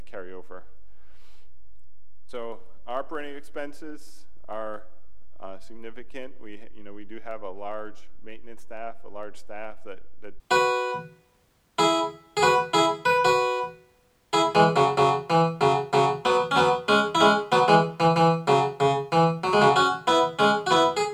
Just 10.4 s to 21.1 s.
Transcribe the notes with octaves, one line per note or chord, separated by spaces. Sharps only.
F#4 B4
E4 G#4
G#4
F#4 B4
E4 G#4
B4
F#4 B4
E4 G#4
E3 G#3
C#3 F#3
C#3 F#3
E3
C#3 F#3
C#3 F#3
F#3 B3
C#4
F#3 B3
G#3 C#4
E4
G#3 C#4
F#3 B3
E3 G#3
E3
E3
C#3 F#3
C#3
E3
F#3
G#3
C#3 F#3
C#4 F#4
B3 E4
G#3 C#4
F#4
B3 E4
G#4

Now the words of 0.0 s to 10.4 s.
carryover. So our operating expenses are uh, significant. We, you know, we do have a large maintenance staff, a large staff that, that